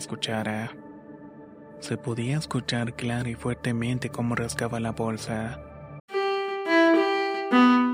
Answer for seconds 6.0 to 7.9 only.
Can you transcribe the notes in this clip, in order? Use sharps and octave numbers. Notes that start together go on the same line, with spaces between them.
G4
E4
G4
B3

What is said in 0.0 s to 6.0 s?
escuchara. Se podía escuchar claro y fuertemente cómo rascaba la bolsa.